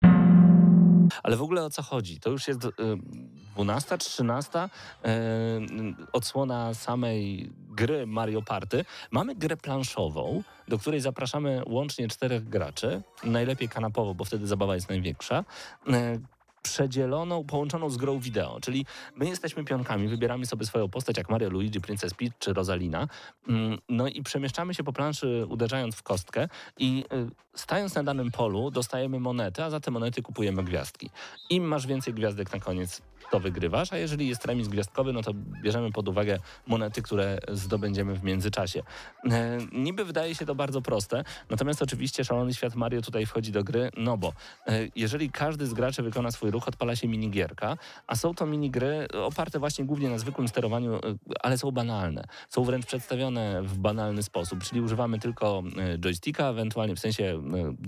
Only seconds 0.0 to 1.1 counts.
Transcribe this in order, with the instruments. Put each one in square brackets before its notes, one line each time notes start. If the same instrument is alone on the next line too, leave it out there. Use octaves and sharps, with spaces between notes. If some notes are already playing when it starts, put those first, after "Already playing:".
[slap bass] F3 G3 A3 B3